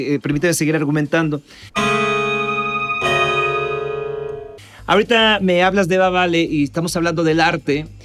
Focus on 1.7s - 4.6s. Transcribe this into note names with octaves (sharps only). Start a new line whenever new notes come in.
C#3 G#3 A3 D#6
D2 C#3 D#5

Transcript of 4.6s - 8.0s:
Ahorita me hablas de Eva Vale y estamos hablando del arte.